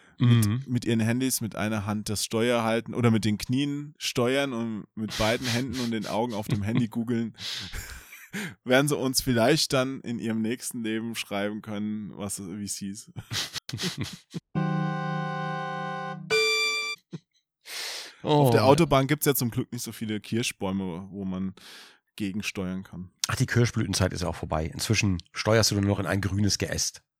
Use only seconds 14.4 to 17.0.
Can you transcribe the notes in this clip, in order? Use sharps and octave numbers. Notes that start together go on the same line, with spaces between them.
D#3 F#3 G4 C5 F#5
A4 D6